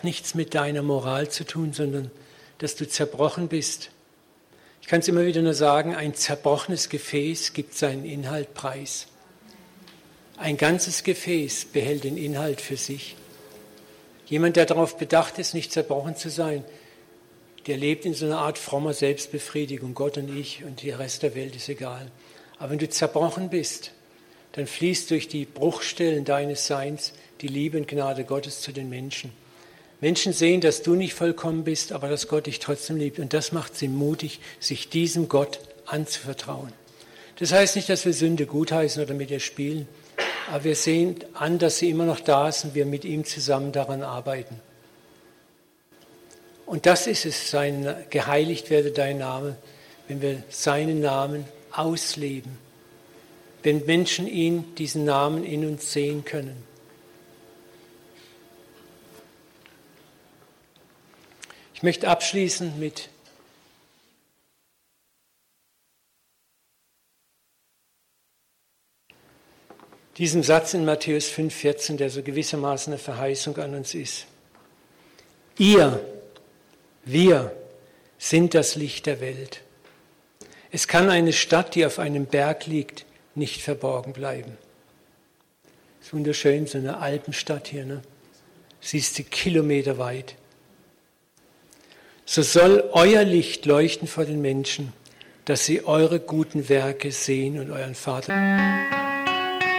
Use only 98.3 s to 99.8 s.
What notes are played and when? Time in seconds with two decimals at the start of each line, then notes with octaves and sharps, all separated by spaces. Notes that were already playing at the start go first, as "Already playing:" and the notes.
Already playing: G3
98.58 C#4
98.92 C#4
99.27 F#4
99.61 F#4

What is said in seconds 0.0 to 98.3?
nichts mit deiner Moral zu tun, sondern dass du zerbrochen bist. Ich kann es immer wieder nur sagen, ein zerbrochenes Gefäß gibt seinen Inhalt preis. Ein ganzes Gefäß behält den Inhalt für sich. Jemand, der darauf bedacht ist, nicht zerbrochen zu sein, der lebt in so einer Art frommer Selbstbefriedigung. Gott und ich und der Rest der Welt ist egal. Aber wenn du zerbrochen bist, dann fließt durch die Bruchstellen deines Seins die Liebe und Gnade Gottes zu den Menschen. Menschen sehen, dass du nicht vollkommen bist, aber dass Gott dich trotzdem liebt. Und das macht sie mutig, sich diesem Gott anzuvertrauen. Das heißt nicht, dass wir Sünde gutheißen oder mit ihr spielen. Aber wir sehen an, dass sie immer noch da ist und wir mit ihm zusammen daran arbeiten. Und das ist es, sein, geheiligt werde dein Name, wenn wir seinen Namen ausleben. Wenn Menschen ihn, diesen Namen in uns sehen können. Ich möchte abschließen mit diesem Satz in Matthäus 5,14, der so gewissermaßen eine Verheißung an uns ist. Ihr, wir sind das Licht der Welt. Es kann eine Stadt, die auf einem Berg liegt, nicht verborgen bleiben. Ist wunderschön, so eine Alpenstadt hier. Ne? Sie ist die Kilometer weit. So soll euer Licht leuchten vor den Menschen, dass sie eure guten Werke sehen und euren Vater